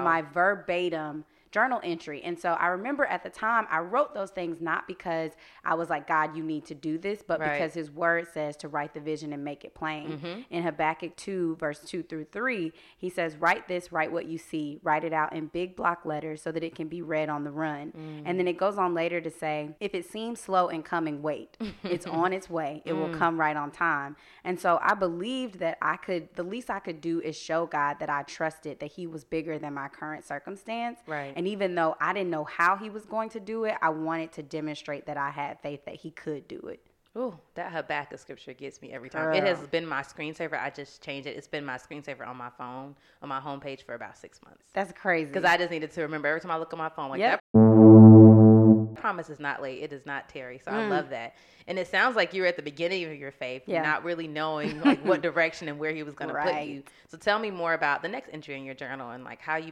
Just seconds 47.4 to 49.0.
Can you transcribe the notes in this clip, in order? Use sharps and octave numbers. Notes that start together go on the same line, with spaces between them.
A2